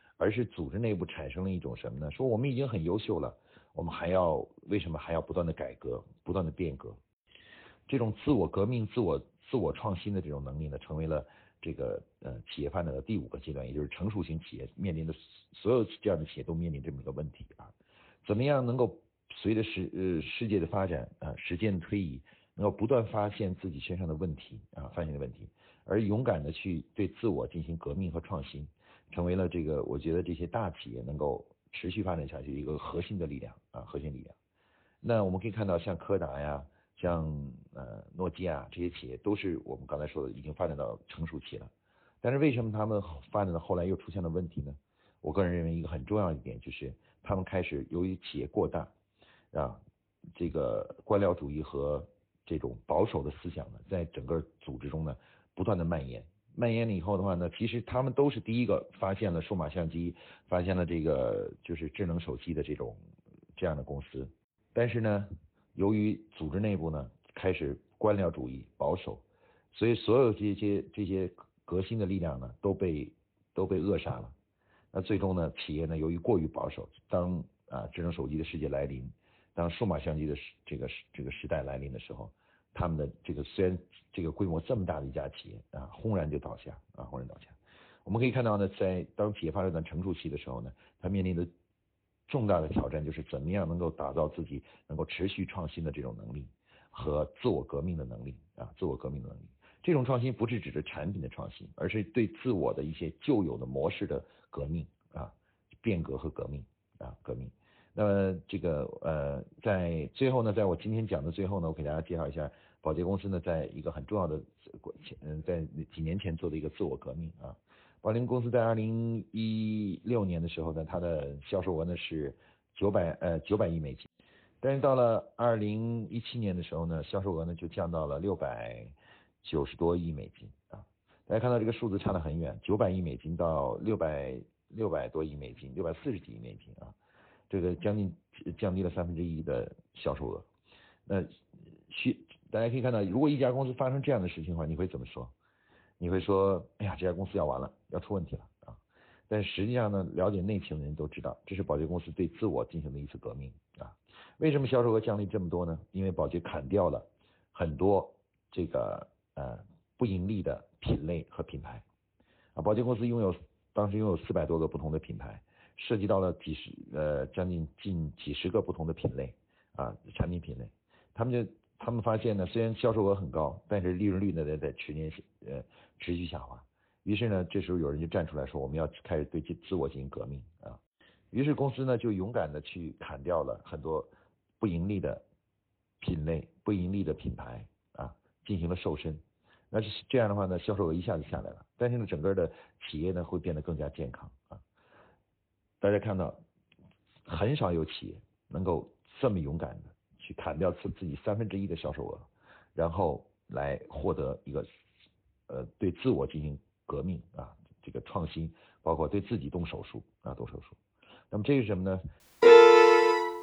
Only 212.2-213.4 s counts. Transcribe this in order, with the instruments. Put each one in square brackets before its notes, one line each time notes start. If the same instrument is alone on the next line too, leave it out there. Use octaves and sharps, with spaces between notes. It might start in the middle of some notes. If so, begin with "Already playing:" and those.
[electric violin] F4 A4 [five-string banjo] A#4 [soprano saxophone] B5